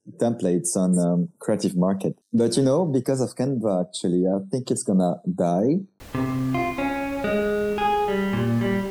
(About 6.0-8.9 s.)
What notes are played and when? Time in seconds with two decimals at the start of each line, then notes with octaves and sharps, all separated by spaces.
6.15 C3
6.55 F4
6.78 C#4
7.24 G#3
7.78 G#4
8.08 G3
8.33 A#2
8.61 G3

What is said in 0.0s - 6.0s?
templates on um, creative market. But you know, because of Canva, actually, I think it's gonna die